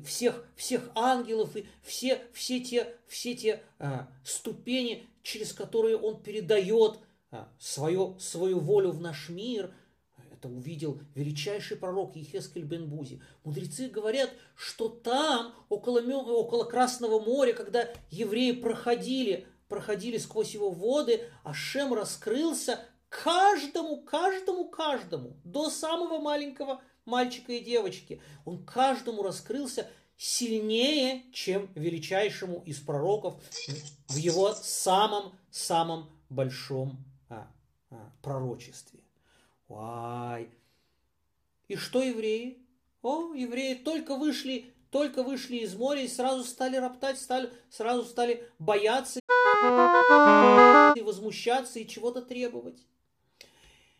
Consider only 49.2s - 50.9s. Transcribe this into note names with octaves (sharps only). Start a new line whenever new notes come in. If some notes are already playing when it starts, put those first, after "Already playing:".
B4
G#4
B3
F4
B4
D4
G#3
B3
G#4
D4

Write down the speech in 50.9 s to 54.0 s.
и возмущаться и чего-то требовать.